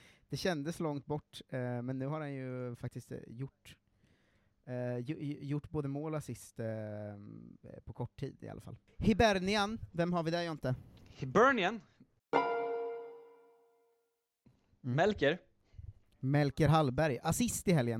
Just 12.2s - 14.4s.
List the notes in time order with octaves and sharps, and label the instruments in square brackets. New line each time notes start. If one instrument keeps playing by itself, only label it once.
[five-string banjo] A#4 F5 A#5 B5